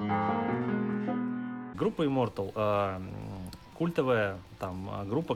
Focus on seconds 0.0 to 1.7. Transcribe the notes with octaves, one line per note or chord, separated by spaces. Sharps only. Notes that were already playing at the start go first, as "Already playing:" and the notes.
Already playing: G#2
F2
A#3
B2
G#3
G#3
B3